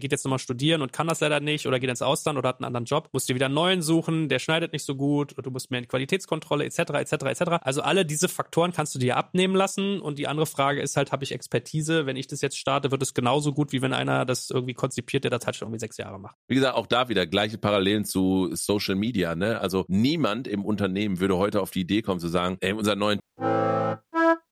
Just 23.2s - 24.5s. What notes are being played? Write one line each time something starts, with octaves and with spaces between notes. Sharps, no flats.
A2 E3 C4
E4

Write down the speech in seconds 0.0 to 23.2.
geht jetzt nochmal studieren und kann das leider nicht oder geht ins Ausland oder hat einen anderen Job, musst dir wieder einen neuen suchen, der schneidet nicht so gut du musst mehr in Qualitätskontrolle etc. etc. etc. Also alle diese Faktoren kannst du dir abnehmen lassen und die andere Frage ist halt, habe ich Expertise? Wenn ich das jetzt starte, wird es genauso gut, wie wenn einer das irgendwie konzipiert, der das halt schon irgendwie sechs Jahre macht. Wie gesagt, auch da wieder gleiche Parallelen zu Social Media. Ne? Also niemand im Unternehmen würde heute auf die Idee kommen zu sagen, ey, unser neuen